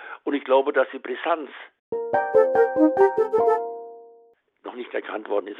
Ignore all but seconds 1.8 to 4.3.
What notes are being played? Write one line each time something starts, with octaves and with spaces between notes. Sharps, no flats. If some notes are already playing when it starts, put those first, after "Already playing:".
A#4
D5 G5 A#5
A4 C5
A#4 G5 A#5
D#4 C5
G4 G5 A#5
G4 A4
A4
A#4 F5 C6
A4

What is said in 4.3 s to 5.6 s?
noch nicht erkannt worden ist.